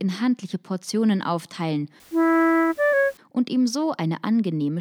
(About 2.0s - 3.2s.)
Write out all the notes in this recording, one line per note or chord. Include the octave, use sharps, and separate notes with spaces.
E4
D5
C#5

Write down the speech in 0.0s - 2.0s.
in handliche Portionen aufteilen